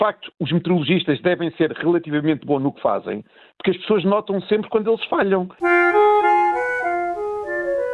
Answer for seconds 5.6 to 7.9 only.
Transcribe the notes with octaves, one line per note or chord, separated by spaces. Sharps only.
F4 G5
G#4
F4 G#5
B4 F#5
F4 F5
G#4
F4 D5
C#5
B4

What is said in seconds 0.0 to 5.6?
facto, os meteorologistas devem ser relativamente bons no que fazem, porque as pessoas notam sempre quando eles falham.